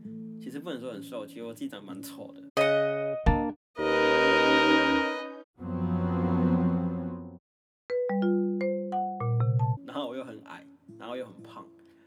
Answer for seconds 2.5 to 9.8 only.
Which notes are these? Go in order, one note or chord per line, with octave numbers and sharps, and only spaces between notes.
C#3 D#5 F#5
A#3 D4 A5
D#2 C#4 D#4 A#4 B4 D#5 G6
F#2 F3 F#3 B3 C4
B4
G3
F4
C5
F#5
A#2
C3
A5